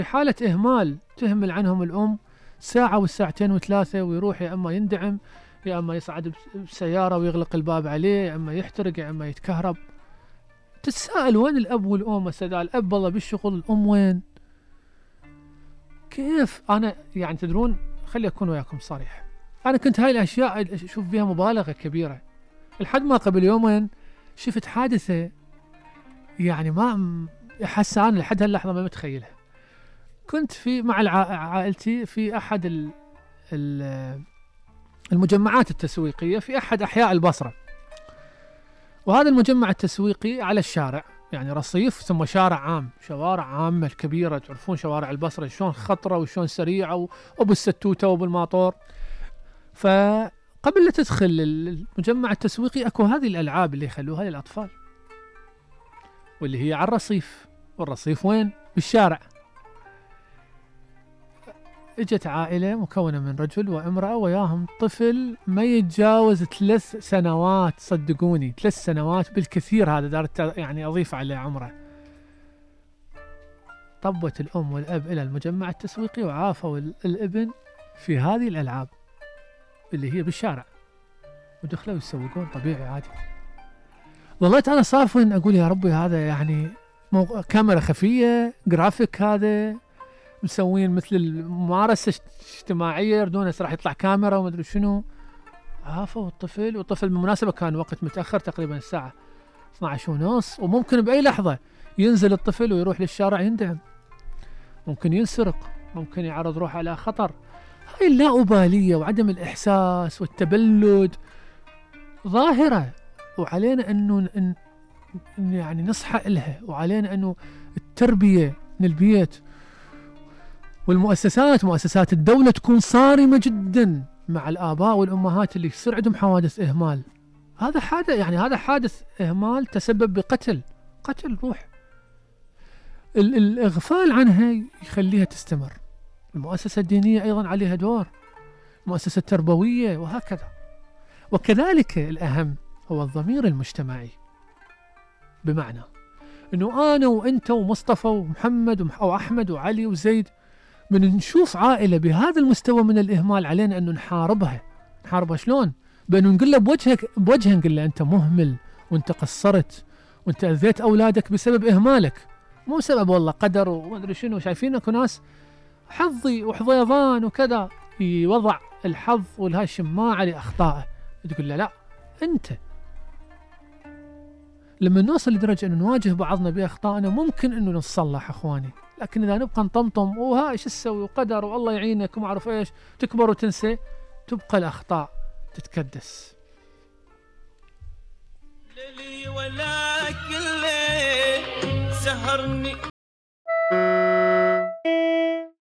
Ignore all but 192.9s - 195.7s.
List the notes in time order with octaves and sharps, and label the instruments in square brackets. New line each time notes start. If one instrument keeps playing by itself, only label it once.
[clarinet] E5
[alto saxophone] F#3
E4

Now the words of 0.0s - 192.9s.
حالة إهمال تهمل عنهم الأم ساعة والساعتين وثلاثة ويروح يا أما يندعم يا أما يصعد بس- بسيارة ويغلق الباب عليه يا أما يحترق يا أما يتكهرب. تتساءل وين الأب والأم؟ هسه الأب والله بالشغل الأم وين؟ كيف؟ أنا يعني تدرون خلي أكون وياكم صريح. أنا كنت هاي الأشياء أشوف فيها مبالغة كبيرة. لحد ما قبل يومين شفت حادثة يعني ما أحس أنا لحد هاللحظة ما متخيلها. كنت في مع عائلتي في أحد ال ال المجمعات التسويقية في أحد أحياء البصرة. وهذا المجمع التسويقي على الشارع يعني رصيف ثم شارع عام شوارع عامة الكبيرة تعرفون شوارع البصرة شلون خطرة وشلون سريعة و- وبالستوتة وبالماطور فقبل لا تدخل المجمع التسويقي أكو هذه الألعاب اللي يخلوها للأطفال واللي هي على الرصيف. والرصيف وين؟ بالشارع. إجت عائلة مكونة من رجل وامرأة وياهم طفل ما يتجاوز ثلاث سنوات صدقوني ثلاث سنوات بالكثير هذا دارت يعني أضيف عليه عمره طبت الأم والأب إلى المجمع التسويقي وعافوا ال- الابن في هذه الألعاب اللي هي بالشارع ودخلوا يسوقون طبيعي عادي ظليت أنا صافن أقول يا ربي هذا يعني. كاميرا خفية جرافيك هذا مسوين مثل الممارسة اجت- اجتماعية يردون راح يطلع كاميرا ومدري شنو. عافوا الطفل والطفل بالمناسبة كان وقت متأخر تقريبا الساعة 12 ونص وممكن بأي لحظة ينزل الطفل ويروح للشارع يندعم ممكن ينسرق ممكن يعرض روحه على خطر. هاي اللاؤبالية وعدم الإحساس والتبلد ظاهرة. وعلينا أنه ن- ن- يعني نصحى إلها وعلينا أنه التربية من البيت والمؤسسات مؤسسات الدولة تكون صارمة جدا مع الآباء والأمهات اللي يصير عندهم حوادث إهمال. هذا حادث يعني هذا حادث إهمال تسبب بقتل قتل روح. ال- الإغفال عنها يخليها تستمر. المؤسسة الدينية أيضا عليها دور. المؤسسة التربوية وهكذا. وكذلك الأهم هو الضمير المجتمعي. بمعنى أنه أنا وأنت ومصطفى ومحمد ومح- أو أحمد وعلي وزيد من نشوف عائلة بهذا المستوى من الإهمال علينا أنه نحاربها. نحاربها شلون؟ بأنه نقول له بوجهك بوجهه نقول له أنت مهمل وأنت قصرت وأنت أذيت أولادك بسبب إهمالك. مو سبب والله قدر وما أدري شنو شايفين أكو ناس حظي وحظيظان وكذا يوضع الحظ والهاي الشماعة لأخطائه. تقول له لا أنت. لما نوصل لدرجة أنه نواجه بعضنا بأخطائنا ممكن أنه نتصلح أخواني. لكن إذا نبقى نطمطم وهاي شو تسوي؟ وقدر والله يعينك وما أعرف إيش. تكبر وتنسى تبقى الأخطاء تتكدس. ليلي ولا كله سهرني